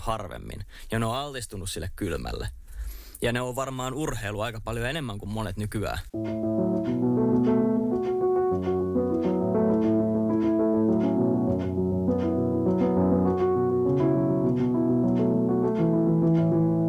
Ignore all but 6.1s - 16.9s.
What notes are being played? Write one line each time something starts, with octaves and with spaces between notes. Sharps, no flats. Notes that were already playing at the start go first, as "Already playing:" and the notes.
A2
A2
A2
F#3
E4
B2
B2
A3
B2
A3
B2
A3
F#4
F#4
F#4
F#4
F#2
F#4
F#4
B3
E4
F#3
A2
A3
E4
A2
E4
A3
E4
E4
A3
A2
F#3
C#4
B2
F#4
F#2
F#2
F#3
F#2
B3
E4
B2
E4
F#3
B3
F#2
B3
F#4
F#4
B2
F#4
C#3
E4
F#3
F#3
B2
B2
E4
B2
F#3
A3
F#3
F#4
A3
E3
E4
E3
E3
A2
E3
E4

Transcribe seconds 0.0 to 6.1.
harvemmin ja ne on altistunut sille kylmälle. Ja ne on varmaan urheilu aika paljon enemmän kuin monet nykyään.